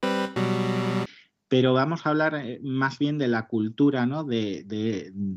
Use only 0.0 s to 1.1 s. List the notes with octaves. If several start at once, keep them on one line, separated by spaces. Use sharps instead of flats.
G3 C4 B4
B2 F#3 G3